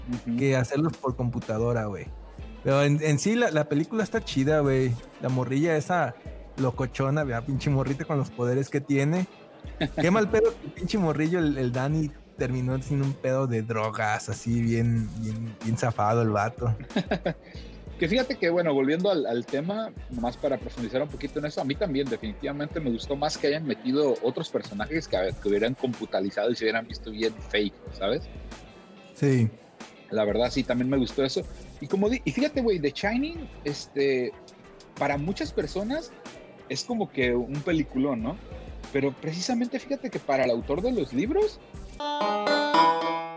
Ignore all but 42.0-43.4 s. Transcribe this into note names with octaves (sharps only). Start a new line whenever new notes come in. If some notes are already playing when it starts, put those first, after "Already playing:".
Already playing: D4
G#3
D4
E3 B4
E3